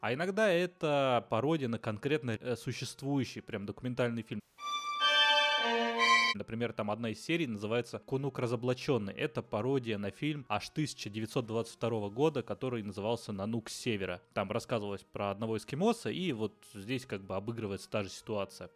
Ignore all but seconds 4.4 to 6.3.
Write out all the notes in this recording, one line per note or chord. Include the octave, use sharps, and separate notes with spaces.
D6
D5 A5 D6 G6
A#3 D5
C6 B6 C#7 D7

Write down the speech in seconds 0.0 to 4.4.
А иногда это пародия на конкретно э, существующий прям документальный фильм.